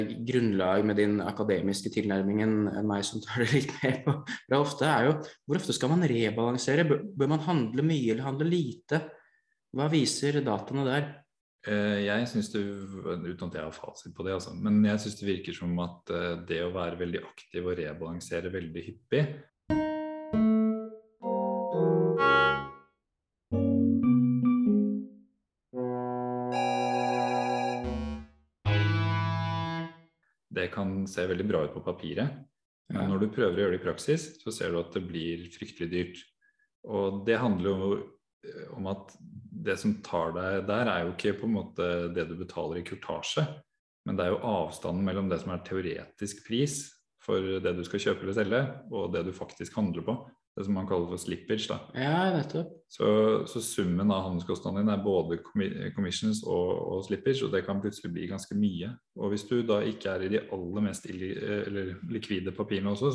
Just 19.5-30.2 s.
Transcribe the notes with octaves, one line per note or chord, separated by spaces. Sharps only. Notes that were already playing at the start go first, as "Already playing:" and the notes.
D#4
A3
G3 A#3 C5 F5 A#5
E3 F#3 F#4 G4 A#4
C#2 C#4
G2 A#3 C#4 D5
C3 B3 D6
B3 D6
G#3 C4
B2
C#5 G5 G#5
D2
G#2 E3